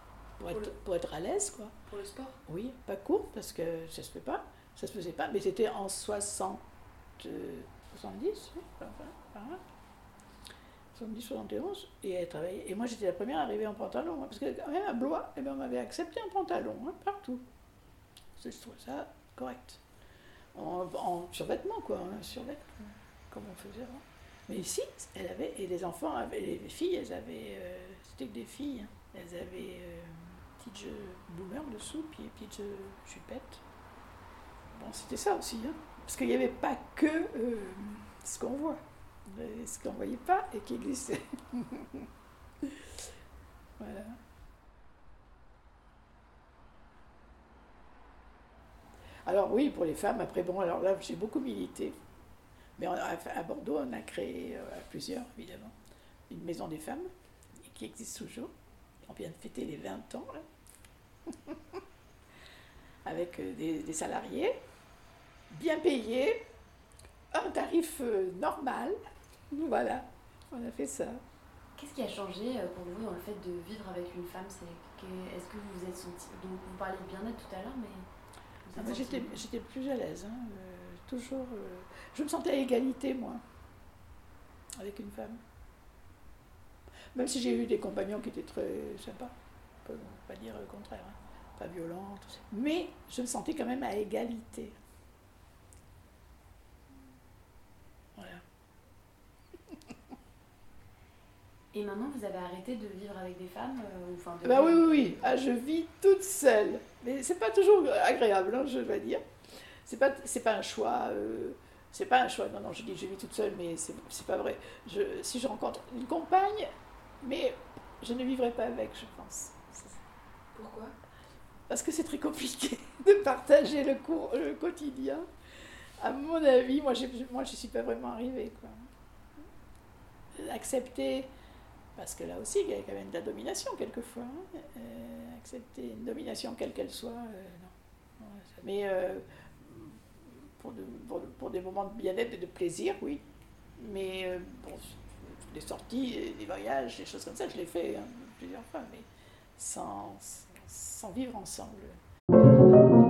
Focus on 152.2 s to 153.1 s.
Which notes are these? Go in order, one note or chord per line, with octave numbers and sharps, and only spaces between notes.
F3 A3 C5
C#3 C#5
F#3 A3
C3 D#5
F3 A#3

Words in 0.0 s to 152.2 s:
pour Pour être, le- pour être à l'aise, quoi. pour le sport? Oui, pas courte, parce que ça se fait pas. Ça se faisait pas, mais c'était en 60, euh, 70, oui, enfin, par là. 70, 71, et elle travaillait. Et moi, j'étais la première arrivée en pantalon, hein, parce que quand même à Blois, eh ben, on m'avait accepté en pantalon, hein, partout. Je trouve ça correct. En, en survêtement, quoi, hein, survêtement, comme on faisait avant. Mais ici, elle avait, et les enfants, avaient, les filles, elles avaient, euh, c'était que des filles, elles avaient euh, petites jeux boomer dessous, puis petites jeux jupettes. Bon, c'était ça aussi, hein. parce qu'il n'y avait pas que euh, ce qu'on voit, ce qu'on ne voyait pas et qui existait. voilà. Alors oui, pour les femmes, après, bon, alors là, j'ai beaucoup milité. Mais à Bordeaux, on a créé euh, à plusieurs, évidemment, une maison des femmes, qui existe toujours. On vient de fêter les 20 ans, avec euh, des salariés, bien payés, un tarif euh, normal. Voilà, on a fait ça. Qu'est-ce qui a changé euh, pour vous dans le fait de vivre avec une femme? Est-ce que vous vous êtes senti. Donc, vous parliez de bien-être tout à l'heure, mais. Ah, senti- J'étais plus à l'aise, hein, euh, toujours. euh, je me sentais à égalité, moi, avec une femme. Même si j'ai eu des compagnons qui étaient très sympas, on peut pas dire le contraire, hein, pas violents, mais je me sentais quand même à égalité. Voilà. Et maintenant, vous avez arrêté de vivre avec des femmes euh, enfin, de Bah oui, oui, oui. Ah, je vis toute seule. Mais c'est pas toujours agréable, hein, je dois dire. C'est pas, c'est pas un choix. euh, c'est pas un choix. Non, non, je dis que je vis toute seule, mais c'est, c'est pas vrai. Je, si je rencontre une compagne, mais je ne vivrai pas avec, je pense. Pourquoi? Parce que c'est très compliqué de partager le, cours, le quotidien. À mon avis, moi, moi, je suis pas vraiment arrivée. Quoi. Accepter, parce que là aussi, il y a quand même de la domination quelquefois. hein. Euh, accepter une domination quelle qu'elle soit, euh, non. Mais euh, pour, pour- des moments de bien-être et de plaisir, oui. Mais bon, des sorties, des voyages, des choses comme ça, je l'ai fait hein, plusieurs fois, mais sans, sans vivre ensemble.